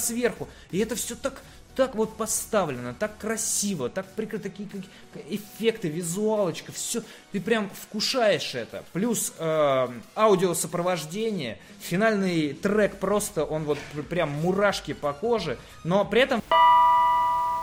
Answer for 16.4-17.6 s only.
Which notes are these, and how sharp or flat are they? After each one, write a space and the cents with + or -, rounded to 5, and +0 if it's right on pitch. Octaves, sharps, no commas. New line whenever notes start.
E5 +0 B5 -20 D6 +20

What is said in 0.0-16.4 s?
сверху. И это все так, так вот поставлено, так красиво, так прикрыто, такие как, эффекты, визуалочка, все, ты прям вкушаешь это. Плюс э, аудиосопровождение, финальный трек просто, он вот прям мурашки по коже, но при этом